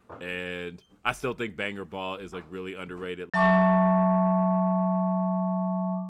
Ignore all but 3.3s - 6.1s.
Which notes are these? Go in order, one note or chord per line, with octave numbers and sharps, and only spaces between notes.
F#3 E5 A5 C#6 D6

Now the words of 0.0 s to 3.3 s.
and I still think Bang or Ball is like really underrated.